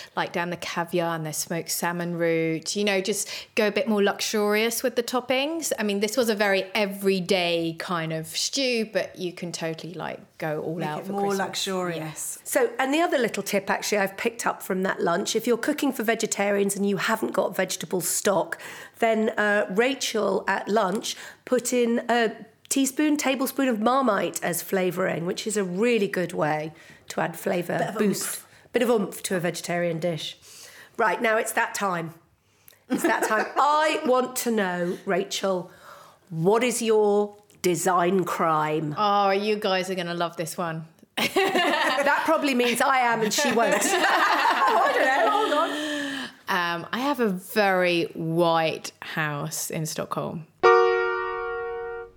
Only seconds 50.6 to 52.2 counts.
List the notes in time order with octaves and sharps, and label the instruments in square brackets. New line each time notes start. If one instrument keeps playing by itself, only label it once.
[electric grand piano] F#4 A#4 D6